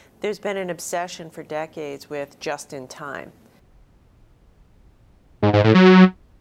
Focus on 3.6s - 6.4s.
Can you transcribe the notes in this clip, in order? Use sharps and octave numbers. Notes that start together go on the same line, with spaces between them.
G#2
G#2
A2
F#3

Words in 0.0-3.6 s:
there's been an obsession for decades with just in time,